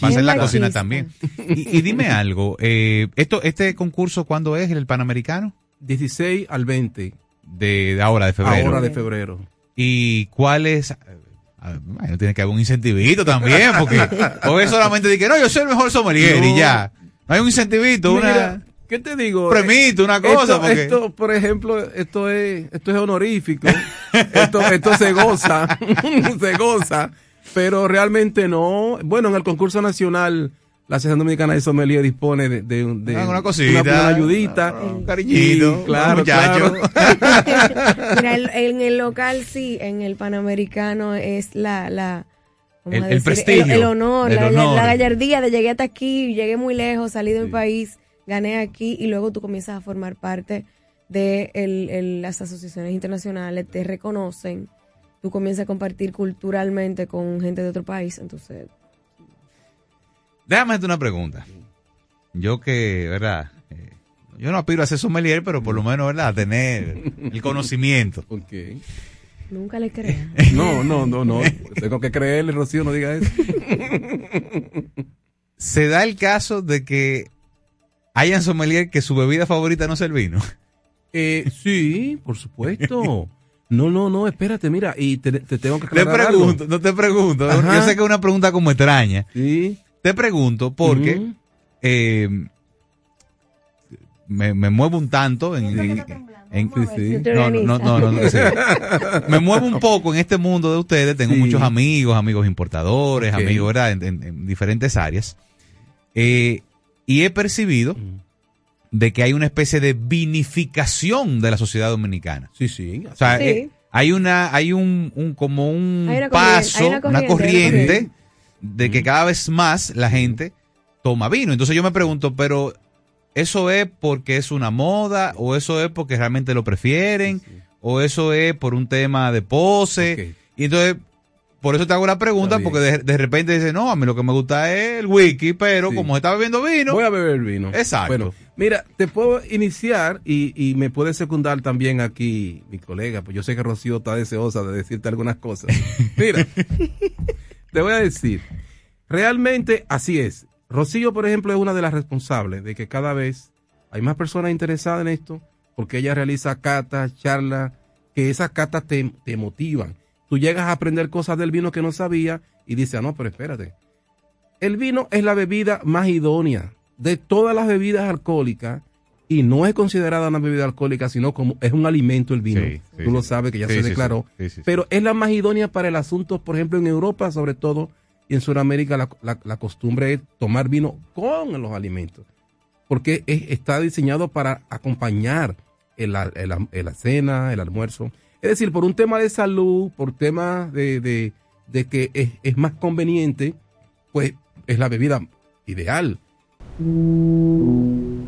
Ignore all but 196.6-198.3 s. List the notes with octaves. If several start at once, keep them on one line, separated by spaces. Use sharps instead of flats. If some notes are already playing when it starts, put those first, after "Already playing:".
E3
B2